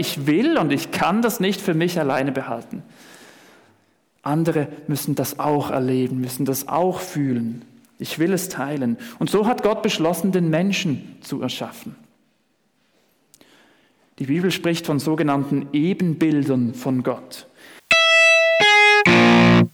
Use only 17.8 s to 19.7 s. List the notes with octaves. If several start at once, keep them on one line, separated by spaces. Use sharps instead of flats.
E5
G#4
A#2 F3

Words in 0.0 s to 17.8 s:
ich will und ich kann das nicht für mich alleine behalten. Andere müssen das auch erleben, müssen das auch fühlen. Ich will es teilen. Und so hat Gott beschlossen, den Menschen zu erschaffen. Die Bibel spricht von sogenannten Ebenbildern von Gott.